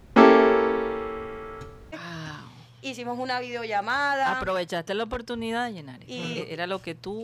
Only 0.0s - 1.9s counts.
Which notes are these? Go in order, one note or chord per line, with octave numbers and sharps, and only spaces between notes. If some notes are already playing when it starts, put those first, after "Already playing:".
A#3 C#4 E4 G4 A4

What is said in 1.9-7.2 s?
Wow. Hicimos una videollamada. Aprovechaste la oportunidad, Yenari. Y- Era lo que tú.